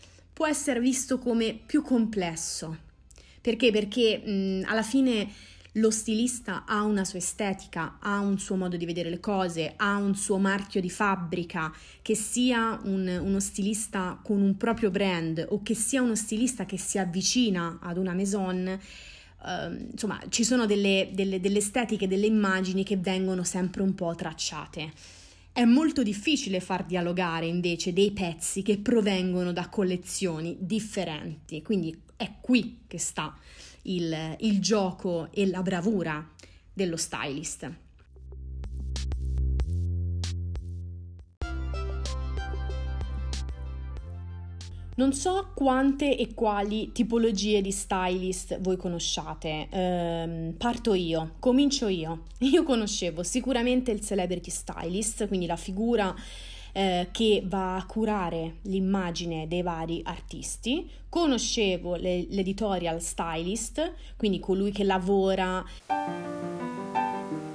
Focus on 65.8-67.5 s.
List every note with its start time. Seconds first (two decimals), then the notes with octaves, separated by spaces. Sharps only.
65.89 D4 G5 A5
66.07 F3
66.25 D4
66.42 F3
66.60 B3
66.77 G3
66.95 B3 G5 A5
67.13 G3
67.31 D#3